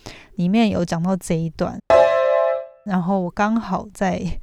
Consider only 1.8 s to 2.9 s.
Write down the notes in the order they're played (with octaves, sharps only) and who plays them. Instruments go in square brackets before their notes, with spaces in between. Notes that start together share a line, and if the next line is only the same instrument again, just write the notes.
[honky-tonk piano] C5 D5 E5 G#5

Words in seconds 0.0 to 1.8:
里面有讲到这一段。